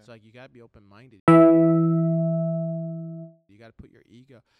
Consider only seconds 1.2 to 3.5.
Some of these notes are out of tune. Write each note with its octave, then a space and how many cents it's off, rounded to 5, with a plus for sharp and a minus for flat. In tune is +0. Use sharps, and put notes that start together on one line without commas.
E3 +0 E5 -10